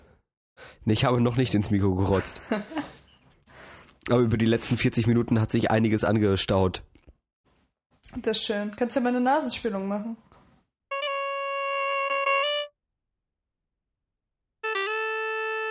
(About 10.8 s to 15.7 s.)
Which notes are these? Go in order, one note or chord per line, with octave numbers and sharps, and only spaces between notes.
C#5
D5
C#5
C#5
C#5
D5
A4
G4
A4